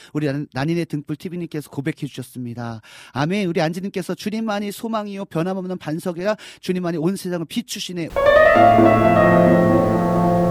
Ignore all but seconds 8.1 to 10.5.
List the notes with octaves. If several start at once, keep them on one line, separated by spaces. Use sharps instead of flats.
C#5
D5
D#5
E5
A2 F5
A2
E5
F3 E5
D#5
F3
A2
A2
F3
F3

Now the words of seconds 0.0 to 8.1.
우리 난인의 등불 TV님께서 고백해 주셨습니다. 아멘. 우리 안지님께서 주님만이 소망이요 변함없는 반석이라 주님만이 온 세상을 비추시네.